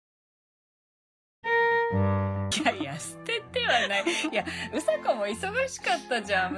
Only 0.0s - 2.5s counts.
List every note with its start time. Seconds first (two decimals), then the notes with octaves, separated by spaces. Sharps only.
1.45 A#4
1.92 G2